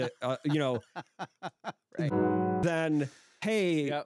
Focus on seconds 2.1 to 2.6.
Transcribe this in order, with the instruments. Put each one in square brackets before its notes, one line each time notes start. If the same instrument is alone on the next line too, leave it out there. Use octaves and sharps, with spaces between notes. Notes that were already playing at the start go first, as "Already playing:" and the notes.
Already playing: [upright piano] G#2 F#3 B4